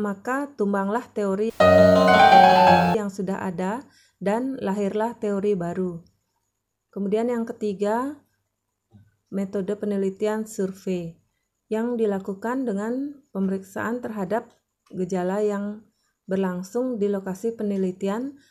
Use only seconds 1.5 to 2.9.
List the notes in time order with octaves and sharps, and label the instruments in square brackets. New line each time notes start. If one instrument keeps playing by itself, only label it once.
[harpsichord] F#2 [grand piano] D#5
[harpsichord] F#2
C4
[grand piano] F#5
[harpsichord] A3
[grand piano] G5
[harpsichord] F#3 [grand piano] G5
[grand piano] G#5
[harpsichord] F#3
[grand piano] A5
[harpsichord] F2 [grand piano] G#5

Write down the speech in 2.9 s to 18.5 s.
yang sudah ada dan lahirlah teori baru. Kemudian yang ketiga, metode penelitian survei yang dilakukan dengan pemeriksaan terhadap gejala yang berlangsung di lokasi penelitian,